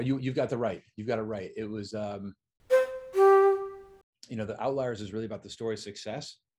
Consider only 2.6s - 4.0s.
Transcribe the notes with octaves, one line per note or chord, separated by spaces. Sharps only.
C5
G4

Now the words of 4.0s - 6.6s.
you know the Outliers is really about the story of success,